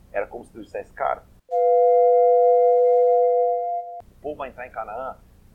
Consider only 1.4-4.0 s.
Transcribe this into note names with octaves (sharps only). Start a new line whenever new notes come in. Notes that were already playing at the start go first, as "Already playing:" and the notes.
B4 F5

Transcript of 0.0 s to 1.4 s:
Era como se Deus dissesse, cara,